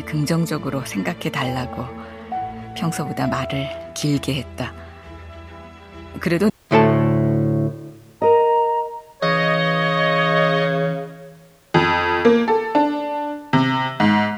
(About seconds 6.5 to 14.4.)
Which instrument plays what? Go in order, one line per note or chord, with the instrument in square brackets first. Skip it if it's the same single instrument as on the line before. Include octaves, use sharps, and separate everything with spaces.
[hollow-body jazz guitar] D2 A2 A4 A5
[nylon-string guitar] A#4 D#5 [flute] A#5
[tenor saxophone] C#3 [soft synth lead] E3 [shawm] C#5 [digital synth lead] D#5
[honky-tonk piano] F2
A#3
A4
D4
C3
G#2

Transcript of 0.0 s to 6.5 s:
긍정적으로 생각해 달라고 평소보다 말을 길게 했다. 그래도